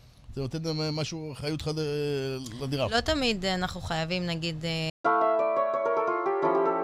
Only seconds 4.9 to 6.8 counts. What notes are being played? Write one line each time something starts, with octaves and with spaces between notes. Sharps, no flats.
A3 E4 F5
E5
D5
C#5
C#5
A#4
A4
F4
G4
F3 C#4 E4 A4
G4
A4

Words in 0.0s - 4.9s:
זה נותן אה, משהו, חיות חד... אה, לדירה. לא תמיד אנחנו חייבים, נגיד, אה,